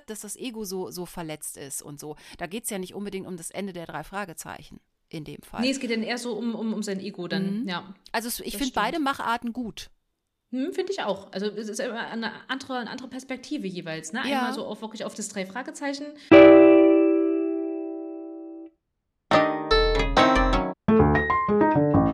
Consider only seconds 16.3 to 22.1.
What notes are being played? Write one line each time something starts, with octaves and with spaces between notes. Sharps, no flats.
E4 G4 D5
D#3 A3 D4 G4 D#5
E1 A4
C#3 G#4
D#3 C4 C#4 D#4 E4 C#5
F1 D5
F#3 C#4
A3
D2
A#6
C6
G#3
D#4
D3
A1